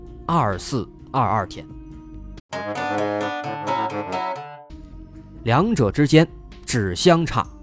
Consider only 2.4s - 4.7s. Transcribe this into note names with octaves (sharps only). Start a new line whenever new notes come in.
F#2 G#3
G#2
F#2 B3 D4
G#2
G#3
B3 D4
A2 D3
G#2
F#3 C#4 E4
A2
G#2 D3
F#2
F#3 C#4 E4
D3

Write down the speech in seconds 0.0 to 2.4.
二四二二天，